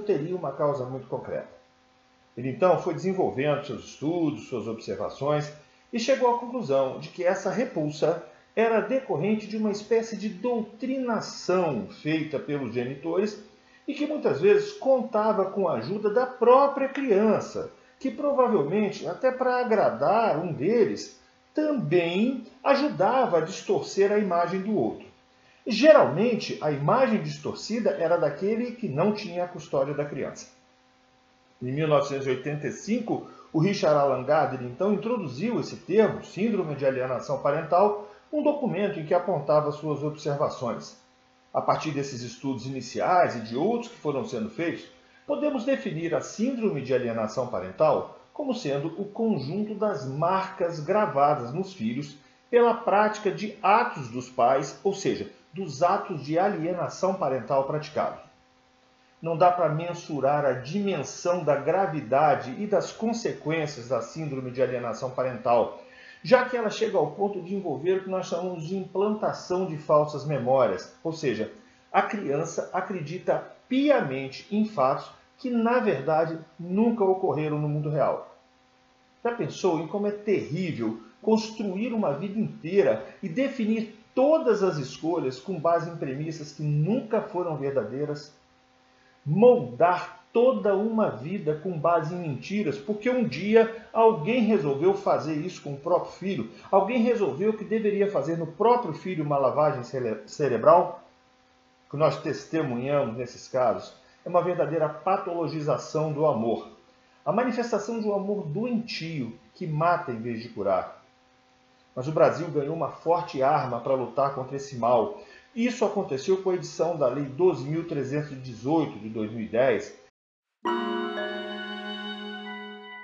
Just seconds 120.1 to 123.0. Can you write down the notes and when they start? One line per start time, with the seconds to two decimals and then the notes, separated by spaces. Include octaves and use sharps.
120.65 G#3 A#3 F4 F#5 C6 E6
121.17 F#4 D#5
122.46 B5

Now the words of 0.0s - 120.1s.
teria uma causa muito concreta. Ele então foi desenvolvendo seus estudos, suas observações e chegou à conclusão de que essa repulsa era decorrente de uma espécie de doutrinação feita pelos genitores e que muitas vezes contava com a ajuda da própria criança que provavelmente, até para agradar um deles, também ajudava a distorcer a imagem do outro. Geralmente, a imagem distorcida era daquele que não tinha a custódia da criança. Em 1985, o Richard Alan Gardner então introduziu esse termo, Síndrome de Alienação Parental, um documento em que apontava suas observações. A partir desses estudos iniciais e de outros que foram sendo feitos, Podemos definir a síndrome de alienação parental como sendo o conjunto das marcas gravadas nos filhos pela prática de atos dos pais, ou seja, dos atos de alienação parental praticados. Não dá para mensurar a dimensão da gravidade e das consequências da síndrome de alienação parental, já que ela chega ao ponto de envolver o que nós chamamos de implantação de falsas memórias, ou seja, a criança acredita piamente em fatos que, na verdade, nunca ocorreram no mundo real. Já pensou em como é terrível construir uma vida inteira e definir todas as escolhas com base em premissas que nunca foram verdadeiras? Moldar toda uma vida com base em mentiras, porque um dia alguém resolveu fazer isso com o próprio filho, alguém resolveu que deveria fazer no próprio filho uma lavagem cere cerebral? que nós testemunhamos nesses casos é uma verdadeira patologização do amor. A manifestação de um amor doentio que mata em vez de curar. Mas o Brasil ganhou uma forte arma para lutar contra esse mal. Isso aconteceu com a edição da Lei 12.318 de 2010,